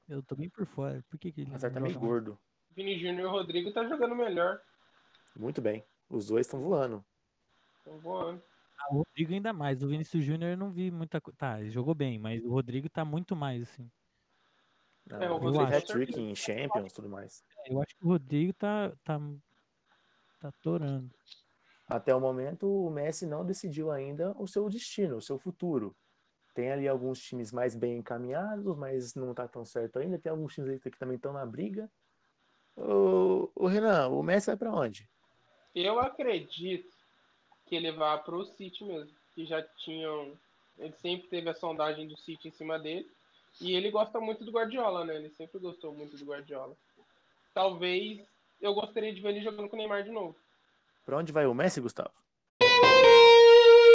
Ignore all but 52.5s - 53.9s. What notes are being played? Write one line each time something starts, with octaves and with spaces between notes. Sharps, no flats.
B4
C5
A#4